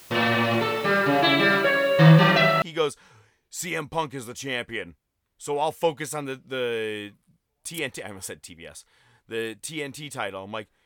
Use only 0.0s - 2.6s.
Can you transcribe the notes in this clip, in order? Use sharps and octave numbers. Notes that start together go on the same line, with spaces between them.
A2
A4
G3
C#3
E4
G3
C#5
D#3
F#3
E5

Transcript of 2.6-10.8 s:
He goes, "CM Punk is the champion, so I'll focus on the the TNT." I almost said TBS, the TNT title. I'm like,